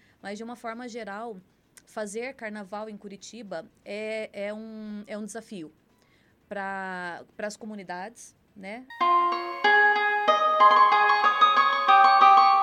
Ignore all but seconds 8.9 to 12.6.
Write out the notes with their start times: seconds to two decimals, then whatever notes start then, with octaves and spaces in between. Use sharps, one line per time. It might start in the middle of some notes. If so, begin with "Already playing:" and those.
Already playing: A#5
9.01 F4
9.32 C#5
9.64 G#4
9.96 G#4
10.28 D#5
10.60 G#4 C6
10.71 C6
10.76 C#6
10.92 G#4 D#6
11.09 C#6
11.24 C#5 D#6
11.41 D#6
11.56 C#5 C#6
11.73 C#6
11.88 G4 D#6
12.04 C#6
12.21 G4 D#6
12.37 C#6